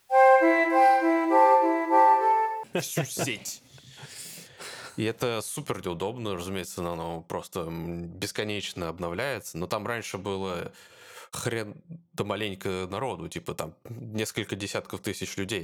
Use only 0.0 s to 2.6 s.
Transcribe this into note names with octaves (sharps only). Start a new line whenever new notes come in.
C5 G5
E4
C5 G5
E4
G4 C5 A5
E4
G4 C5 A5
A4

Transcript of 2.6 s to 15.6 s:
всю сеть. И это супер неудобно, разумеется, оно просто бесконечно обновляется. Но там раньше было хрен да маленько народу, типа там несколько десятков тысяч людей.